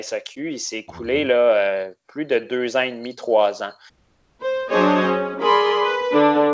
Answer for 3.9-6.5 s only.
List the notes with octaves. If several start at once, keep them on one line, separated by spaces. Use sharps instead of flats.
C5
F#3 D4 G#4 C5 C#5 D#5
C#4
G#4 A#4 D5 B5 C6
B4
D3 D4